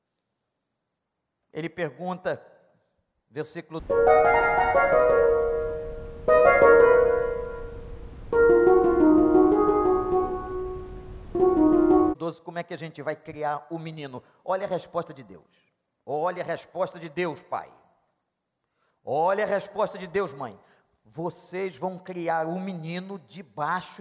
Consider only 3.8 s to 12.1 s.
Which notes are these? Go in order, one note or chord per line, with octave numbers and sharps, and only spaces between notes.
A#4 C#5
D#5 F#5
F5 G#5
A#5
F5 G#5
F#5 A#5
C#5 F5
B4 D#5
A#4 C#5
B4 D#5
C#5 F5
A#4 C#5
B4
A#4
F4
F#4
F4
D#4
F4
F#4
G#4
G#4
F#4
F#4
F4
F#4
D#4
F4
F#4